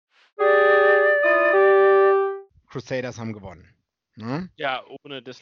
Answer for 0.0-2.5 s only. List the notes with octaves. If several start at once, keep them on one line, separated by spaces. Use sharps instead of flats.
G4 G#4 D5
E4 F4 D#6
G4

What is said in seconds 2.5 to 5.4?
Crusaders haben gewonnen. Ne? Ja, ohne das